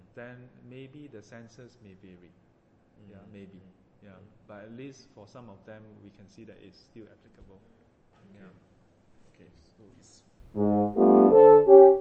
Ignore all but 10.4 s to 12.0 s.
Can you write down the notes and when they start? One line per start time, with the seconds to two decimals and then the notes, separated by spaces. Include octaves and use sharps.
10.55 G#2
10.96 G3 A3 B3 D4 F4 G4
11.30 D3 A4 C5
11.67 C#4 G4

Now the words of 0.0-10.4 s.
then maybe the senses may vary. Yeah, Mm. maybe. Mm. Yeah, but at least for some of them, we can see that it's still applicable. Yeah. Okay, so it's